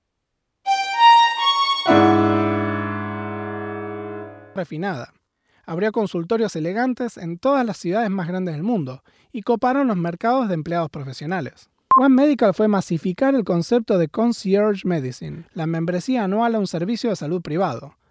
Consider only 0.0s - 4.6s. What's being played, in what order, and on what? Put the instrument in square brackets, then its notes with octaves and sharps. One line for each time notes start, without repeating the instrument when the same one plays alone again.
[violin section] G5
A#5
C#6
[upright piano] G#2 D4 E4 F#5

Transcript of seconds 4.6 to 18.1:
refinada. Abrió consultorios elegantes en todas las ciudades más grandes del mundo y coparon los mercados de empleados profesionales. One Medical fue masificar el concepto de concierge medicine, la membresía anual a un servicio de salud privado